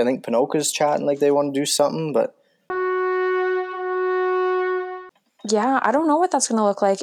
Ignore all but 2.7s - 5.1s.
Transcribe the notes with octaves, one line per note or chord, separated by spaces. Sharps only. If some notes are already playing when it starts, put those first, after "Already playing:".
Already playing: F#4
F#4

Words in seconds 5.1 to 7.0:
yeah, I don't know what that's going to look like.